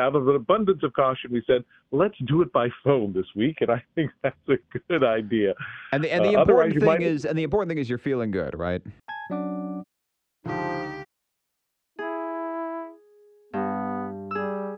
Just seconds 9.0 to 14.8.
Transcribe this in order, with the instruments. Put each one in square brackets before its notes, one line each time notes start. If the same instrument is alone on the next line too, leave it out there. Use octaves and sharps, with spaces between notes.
[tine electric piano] G#5 A5 G#6
F#3 C#4 D4 D5 F#5 D6
[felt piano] C#2 D3 [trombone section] F3 [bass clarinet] D#4 [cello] G4
[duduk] E4 [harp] G#4
[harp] G2 [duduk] B3
[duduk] G3 [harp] G#4 E6